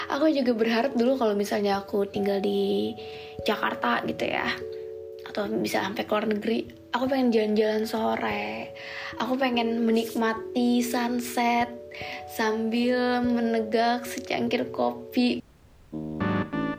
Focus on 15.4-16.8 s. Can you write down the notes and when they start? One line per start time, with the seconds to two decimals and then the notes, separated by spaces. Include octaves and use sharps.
15.93 D#2
16.20 G#2 F#3 D4
16.53 A1 D4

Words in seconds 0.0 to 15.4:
Aku juga berharap dulu kalau misalnya aku tinggal di Jakarta gitu ya atau bisa sampai ke luar negeri aku pengen jalan-jalan sore. Aku pengen menikmati sunset sambil menegak secangkir kopi.